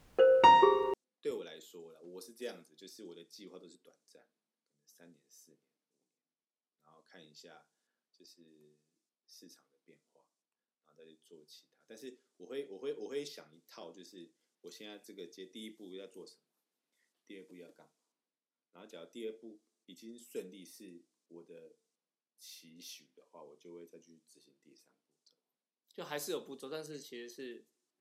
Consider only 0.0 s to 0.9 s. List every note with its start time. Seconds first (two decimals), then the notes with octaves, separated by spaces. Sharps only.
0.19 A#4 C5
0.44 A#5
0.62 G4 G#4